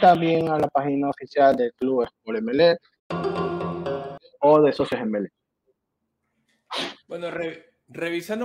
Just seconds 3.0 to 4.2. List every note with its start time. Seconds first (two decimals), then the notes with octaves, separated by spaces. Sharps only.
3.11 F2 F4
3.24 G4
3.36 F2 F4
3.61 F2
3.86 C#3